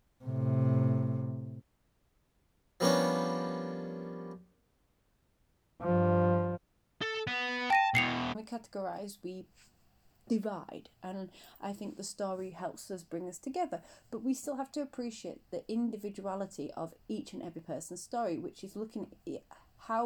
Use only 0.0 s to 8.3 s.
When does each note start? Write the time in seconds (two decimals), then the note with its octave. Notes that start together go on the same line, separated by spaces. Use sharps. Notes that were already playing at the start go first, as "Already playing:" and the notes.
0.24 A2 C3
2.80 F3 G3 A#3 B3 C#4 D4
5.81 G2 F3
7.02 A4
7.27 B3
7.70 G5 A5 A#6 D#7
7.95 E2 B2 C7 C#7 F7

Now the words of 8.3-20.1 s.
we categorize, we divide and i think the story helps us bring us together but we still have to appreciate the individuality of each and every person's story which is looking at how